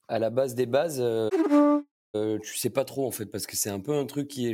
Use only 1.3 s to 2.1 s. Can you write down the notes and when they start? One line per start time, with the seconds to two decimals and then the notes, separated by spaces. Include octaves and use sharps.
1.31 G4
1.37 E4
1.43 G#4
1.48 D4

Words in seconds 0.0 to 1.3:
À la base des bases,